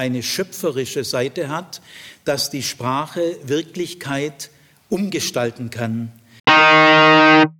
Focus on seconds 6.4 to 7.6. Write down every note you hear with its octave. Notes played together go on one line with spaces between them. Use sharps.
D#3 D#4